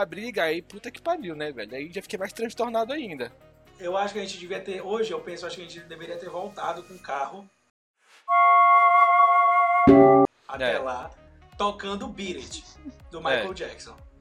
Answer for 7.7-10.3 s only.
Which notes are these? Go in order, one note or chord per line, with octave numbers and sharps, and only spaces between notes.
F5 C#6
C#4 G4 E5